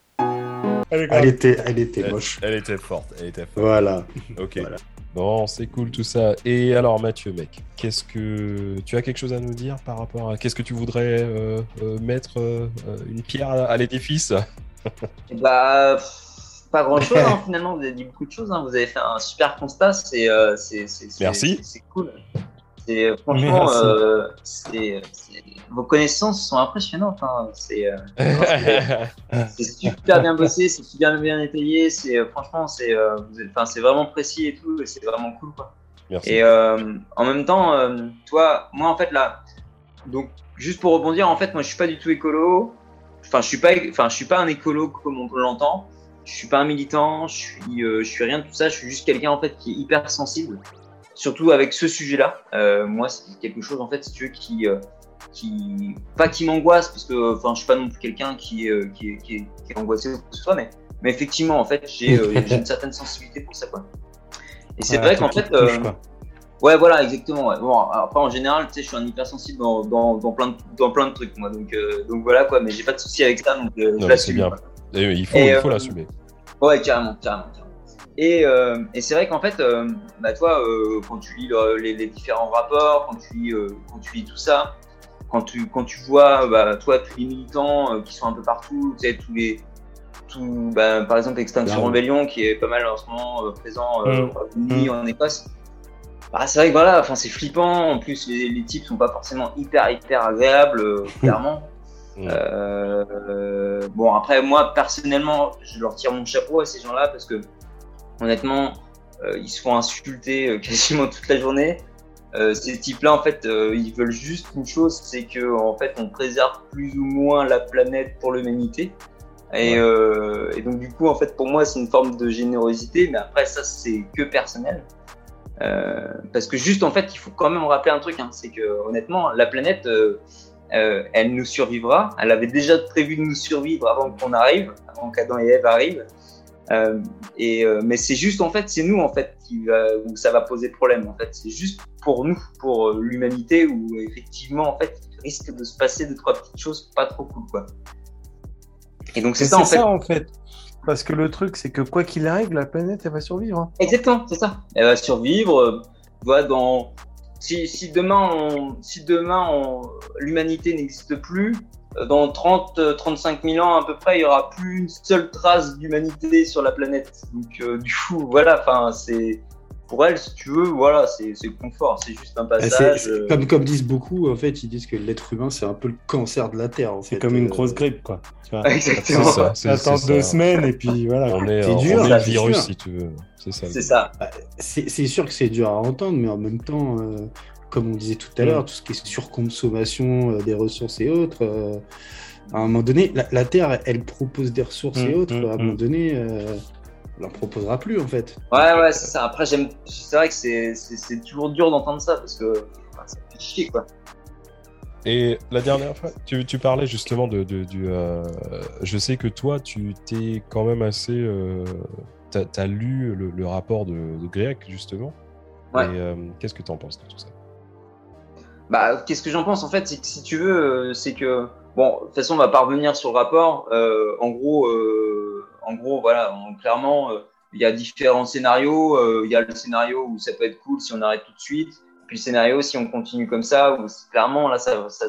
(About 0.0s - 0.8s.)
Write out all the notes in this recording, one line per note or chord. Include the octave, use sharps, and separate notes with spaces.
B2 G#5
G#3 B3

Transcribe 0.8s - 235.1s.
Elle est Elle gravée. était, elle était moche. elle était forte, elle était forte. Voilà. Ok. Voilà. Bon, c'est cool tout ça. Et alors, Mathieu, mec, qu'est-ce que tu as quelque chose à nous dire par rapport à qu'est-ce que tu voudrais euh, euh, mettre euh, une pierre à, à l'édifice? Bah, pas grand chose finalement. Vous avez dit beaucoup de choses. hein. Vous avez fait un super constat. C'est, euh, c'est, c'est, c'est- Merci. C'est, cool. C'est euh, franchement, euh, vos connaissances sont impressionnantes. hein. C'est, euh, c'est super bien bossé, c'est super bien détaillé. C'est franchement, c'est, vous êtes- enfin, c'est vraiment précis et tout. Et c'est vraiment cool quoi. Merci. Et en même temps, toi, moi en fait là, donc juste pour rebondir, en fait, moi je suis pas du tout écolo. Enfin, je suis pas, enfin, je suis pas un écolo comme on l'entend. Je suis pas un militant. Je suis, euh, je suis rien de tout ça. Je suis juste quelqu'un en fait qui est hyper sensible, surtout avec ce sujet-là. Euh, moi, c'est quelque chose en fait, si tu veux, qui, euh, qui, pas qui m'angoisse parce que, enfin, je suis pas non plus quelqu'un qui, est, euh, qui, est, qui, est, qui est angoissé ou quoi que ce soit, mais, mais effectivement, en fait, j'ai, euh, j'ai une certaine sensibilité pour ça, quoi. Et c'est Ouais, vrai qu'en fait, touche, euh, quoi. Ouais, voilà, exactement. Ouais. Bon, après, en général, tu sais, je suis un hypersensible dans, dans, dans, plein de, dans plein de trucs, moi. Donc, euh, donc voilà, quoi. Mais j'ai pas de souci avec ça, donc euh, Non, je l'assume. Et il faut, Et, il faut euh, l'assumer. Ouais, carrément, carrément, carrément. Et, euh, et c'est vrai qu'en fait, euh, bah, toi, euh, quand tu lis le- les, les différents rapports, quand tu lis, euh, quand tu lis tout ça, quand tu, quand tu vois, bah, toi, tous les militants euh, qui sont un peu partout, tu sais, tous les, tout, bah, par exemple, Extinction Clairement. Rebellion, qui est pas mal en ce moment euh, présent euh, Mm. au Royaume-Uni, en Écosse. Bah, c'est vrai que voilà, enfin, c'est flippant. En plus, les, les types sont pas forcément hyper, hyper agréables, euh, clairement. Mm. Euh, bon, après, moi, personnellement, je leur tire mon chapeau à ces gens-là parce que, honnêtement, euh, ils se font insulter euh, quasiment toute la journée. Euh, ces types-là, en fait, ils veulent juste une chose, c'est que, en fait, on préserve plus ou moins la planète pour l'humanité. Et, Ouais. et donc, du coup, en fait, pour moi, c'est une forme de générosité, mais après, ça, c'est que personnel. Parce que juste, en fait, il faut quand même rappeler un truc, hein, c'est que, honnêtement, la planète, euh, elle nous survivra. Elle avait déjà prévu de nous survivre avant qu'on arrive, avant qu'Adam et Ève arrivent. Euh, et euh, mais c'est juste en fait, c'est nous en fait qui où ça va poser problème. En fait, c'est juste pour nous, pour l'humanité, où effectivement en fait, il risque de se passer deux trois petites choses pas trop cool quoi. Et donc c'est ça en fait. en fait. Parce que le truc, c'est que quoi qu'il arrive, la planète, elle va survivre. hein. Exactement, c'est ça. Elle va survivre. vois, dans si, si demain, on, si demain l'humanité n'existe plus, euh, dans 30, euh, 35 000 ans à peu près, il y aura plus une seule trace d'humanité sur la planète. Donc euh, du coup, voilà, enfin c'est pour elle, si tu veux, voilà, c'est confort, c'est juste un passage. c'est- euh, comme, comme disent beaucoup, en fait, ils disent que l'être humain, c'est un peu le cancer de la Terre. en C'est fait. comme une Euh, grosse grippe, quoi. Tu vois. Exactement. C'est ça, c'est- Attends c'est deux ça. semaines et puis voilà. On est, C'est on dur, est ça, le virus si tu veux. C'est ça. C'est ça. C'est c'est sûr que c'est dur à entendre, mais en même temps, euh, comme on disait tout à Mm. l'heure, tout ce qui est surconsommation euh, des ressources et autres, euh, à un moment donné, la, la Terre, elle, propose des ressources et Mm, autres, mm, à un moment donné, euh, elle en proposera plus, en fait. Ouais, ouais, c'est ça. Après, j'aime. C'est vrai que c'est toujours dur d'entendre ça parce que enfin, ça fait chier quoi. Et la dernière fois, tu, tu parlais justement de, de- du. euh, je sais que toi, tu t'es quand même assez. Euh, T'as as lu le, le rapport de, de Grec, justement. Ouais. Et euh, qu'est-ce que tu en penses de tout ça? Bah, qu'est-ce que j'en pense? En fait, c'est que si tu veux, euh, c'est que bon, de toute façon, on va pas revenir sur le rapport. Euh, en gros, euh, en gros, voilà, on- clairement, euh, il y a différents scénarios. Euh, Il y a le scénario où ça peut être cool si on arrête tout de suite, puis le scénario si on continue comme ça, où clairement là, ça, ça